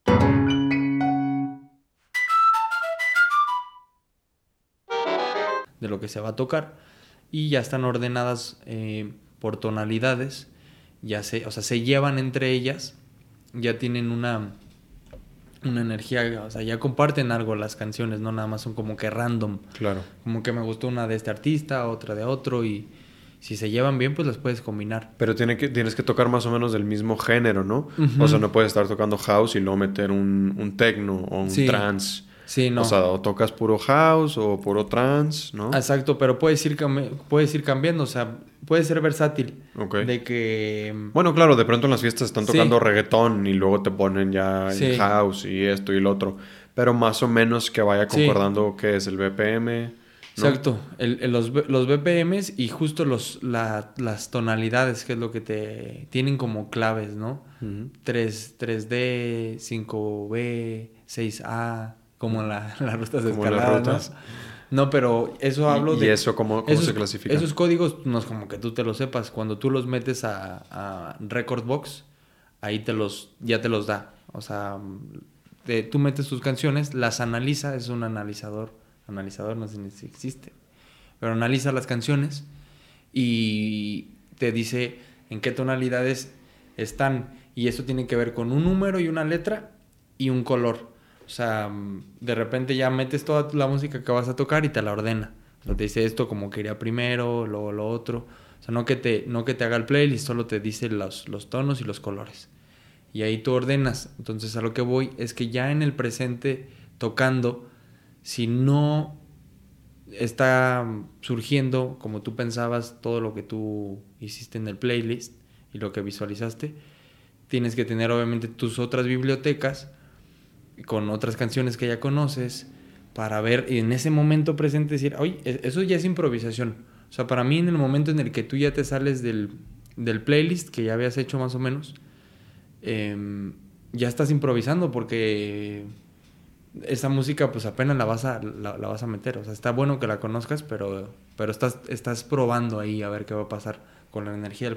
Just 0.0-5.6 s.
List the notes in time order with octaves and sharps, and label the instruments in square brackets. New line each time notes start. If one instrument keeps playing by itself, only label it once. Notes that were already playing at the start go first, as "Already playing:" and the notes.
[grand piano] B1 F2 G#2 [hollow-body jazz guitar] B3
[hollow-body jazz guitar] C#3
[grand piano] F#6 D7 F#7
B6 C#7 D#7
F#5
[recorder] B6
E6
A5
F6
E5
B6
F6
D6
B5
[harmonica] G4 A#4
D3 F#3 E4
B3 G4 G#5
G3 D#4 G#4
C5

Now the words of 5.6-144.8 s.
de lo que se va a tocar y ya están ordenadas eh, por tonalidades, ya se, o sea, se llevan entre ellas, ya tienen una una energía, o sea, ya comparten algo las canciones, no nada más son como que random, Claro. como que me gustó una de este artista, otra de otro y si se llevan bien pues las puedes combinar. Pero tiene que, tienes que tocar más o menos del mismo género, ¿no? O sea, no puedes estar tocando house y luego meter un, un techno o un Sí. trance. Sí, no. O sea, o tocas puro house o puro trance, ¿no? Exacto, pero puedes ir, puedes ir cambiando, o sea, puede ser versátil. Ok. De que... Bueno, claro, de pronto en las fiestas están Sí. tocando reggaetón y luego te ponen ya el Sí. house y esto y lo otro. Pero más o menos que vaya Sí. concordando qué es el BPM. ¿No? Exacto, el- el- los, los BPMs y justo los, la- las tonalidades, que es lo que te tienen como claves, ¿no? Ujú. 3, 3D, 5B, 6A, como la, las rutas de Como las escalada, ¿no? rutas. No, pero eso hablo ¿Y, de... y eso cómo, cómo esos, se clasifica? Esos códigos no es como que tú te los sepas. Cuando tú los metes a, a Recordbox, ahí te los, ya te los da. O sea, te- tú metes tus canciones, las analiza, es un analizador. Analizador no sé si existe. Pero analiza las canciones y te dice en qué tonalidades están. Y eso tiene que ver con un número y una letra y un color. O sea, mm, de repente ya metes toda la música que vas a tocar y te la ordena. O sea, te dice esto como que iría primero, luego lo otro. O sea, no que te, no que te haga el playlist, solo te dice los, los tonos y los colores. Y ahí tú ordenas. Entonces a lo que voy es que ya en el presente, tocando, si no está surgiendo como tú pensabas todo lo que tú hiciste en el playlist y lo que visualizaste, tienes que tener obviamente tus otras bibliotecas con otras canciones que ya conoces para ver y en ese momento presente decir, oye, e- eso ya es improvisación. O sea, para mí en el momento en el que tú ya te sales del, del playlist que ya habías hecho más o menos, em, ya estás improvisando porque esa música pues apenas la vas a, la, vas a meter. O sea, está bueno que la conozcas, pero, pero estás, estás probando ahí a ver qué va a pasar con la energía del